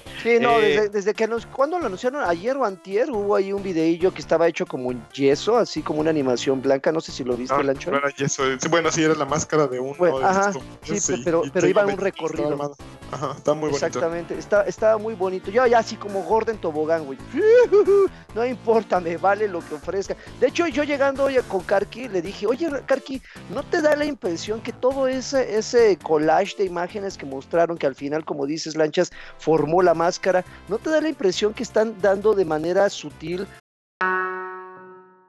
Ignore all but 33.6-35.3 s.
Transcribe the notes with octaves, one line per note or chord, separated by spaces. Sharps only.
F#3